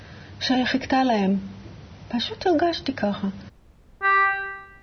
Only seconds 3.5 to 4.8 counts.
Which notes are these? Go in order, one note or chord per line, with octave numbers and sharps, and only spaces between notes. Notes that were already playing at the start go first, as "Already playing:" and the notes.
G4